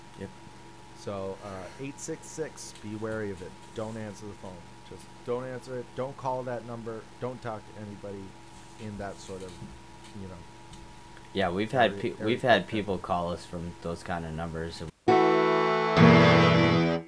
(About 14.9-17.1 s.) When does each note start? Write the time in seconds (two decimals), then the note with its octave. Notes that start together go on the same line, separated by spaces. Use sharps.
15.08 E3 A3 F#4
15.97 E2 G2 B2 A#3